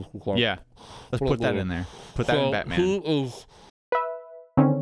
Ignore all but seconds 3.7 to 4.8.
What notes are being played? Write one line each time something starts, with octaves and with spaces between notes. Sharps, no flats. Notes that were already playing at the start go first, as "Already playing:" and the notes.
B4 E5
D3 D#3 C4 C#4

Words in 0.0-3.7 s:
Like, Yeah. Let's put that in there. Put that so in Batman. Heat is